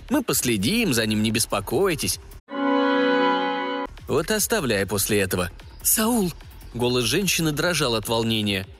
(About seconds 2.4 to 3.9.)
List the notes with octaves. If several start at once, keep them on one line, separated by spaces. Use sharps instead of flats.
F#3 B3 C#4 B4 B5 C6